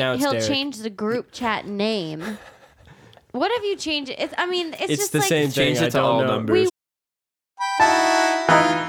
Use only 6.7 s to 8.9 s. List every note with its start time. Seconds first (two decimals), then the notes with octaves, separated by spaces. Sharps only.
7.60 G5 B5
7.80 D#4 E4 F#4 A5
8.49 E3 D#4 F4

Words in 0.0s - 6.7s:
now it's he'll Derek. change the group chat name. What have you changed? It's. I mean, it's, It's just the like same thing. Change it I to don't all know. numbers.